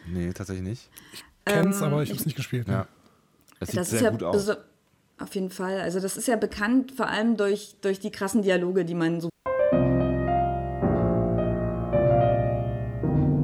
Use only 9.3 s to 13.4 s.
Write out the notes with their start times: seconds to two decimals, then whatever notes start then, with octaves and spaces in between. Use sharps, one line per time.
9.46 C5
9.59 D5
9.72 C2 C3 F3 D#5
10.00 D#5
10.27 F5
10.82 A#1 A2 F3
11.38 D#5
11.92 C2 A#2 F3 D5
12.10 F5
12.21 D#5
13.03 G1 F2 D#3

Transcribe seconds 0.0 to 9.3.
Nee, tatsächlich nicht. Ich kenn's, ähm, aber ich habe es nicht gespielt. Ja. Es sieht sehr gut ja aus. Auf jeden Fall. Also das ist ja bekannt vor allem durch, durch die krassen Dialoge, die man so